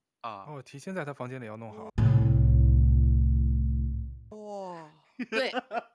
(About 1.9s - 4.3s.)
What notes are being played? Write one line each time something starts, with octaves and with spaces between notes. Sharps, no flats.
C2 A2